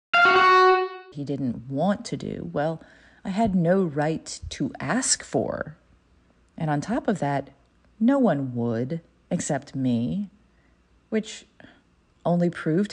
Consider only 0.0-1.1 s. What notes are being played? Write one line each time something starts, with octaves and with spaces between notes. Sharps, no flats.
F5
F#4
F#4